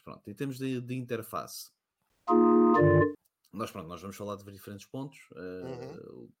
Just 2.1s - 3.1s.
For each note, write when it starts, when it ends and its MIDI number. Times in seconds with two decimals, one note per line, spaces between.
2.29 2.73 58
2.29 2.73 63
2.29 2.73 65
2.29 2.73 68
2.76 3.00 43
2.76 3.00 50
2.76 3.00 51
2.76 3.00 65
2.76 3.00 74